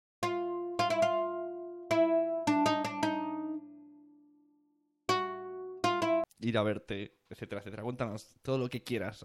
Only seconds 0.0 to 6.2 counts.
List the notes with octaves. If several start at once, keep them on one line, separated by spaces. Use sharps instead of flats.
F4
F4
E4
F4
E4
D4
D#4
D4
D#4
F#4
F4
E4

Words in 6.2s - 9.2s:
ir a verte, etcétera, etcétera? Cuéntanos todo lo que quieras.